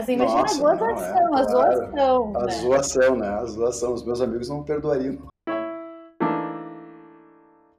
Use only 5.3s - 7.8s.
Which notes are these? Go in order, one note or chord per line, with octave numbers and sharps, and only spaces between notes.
E4 C#5 E5
E3 A3 A#3 D4 D#4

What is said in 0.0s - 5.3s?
Assim, imagina Nossa, a gozação, não, é, a zoação. A né? zoação, né? A zoação. Os meus amigos não perdoariam.